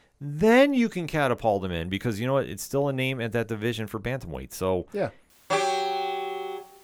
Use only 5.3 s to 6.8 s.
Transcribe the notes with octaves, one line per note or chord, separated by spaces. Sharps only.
F#3 G4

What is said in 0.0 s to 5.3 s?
then you can catapult him in because you know what? It's still a name at that division for bantamweight. So Yeah.